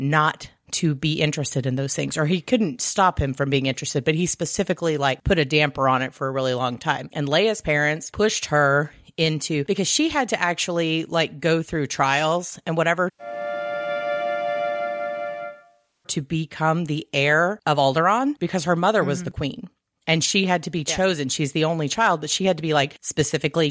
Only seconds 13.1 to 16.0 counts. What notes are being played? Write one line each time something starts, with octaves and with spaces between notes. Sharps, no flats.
D5 F5